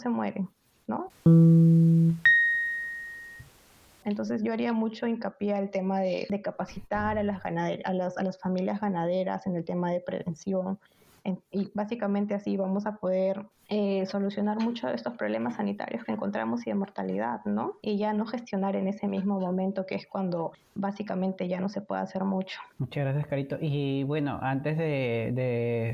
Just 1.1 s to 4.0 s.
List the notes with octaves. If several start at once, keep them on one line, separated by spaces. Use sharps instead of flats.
E3
A#6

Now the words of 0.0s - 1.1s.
se mueren. ¿no?